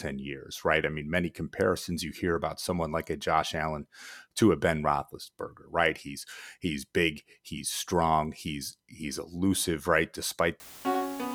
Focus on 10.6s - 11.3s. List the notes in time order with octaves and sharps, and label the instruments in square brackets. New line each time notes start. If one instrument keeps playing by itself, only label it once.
[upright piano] C#4 [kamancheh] F#4
[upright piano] B3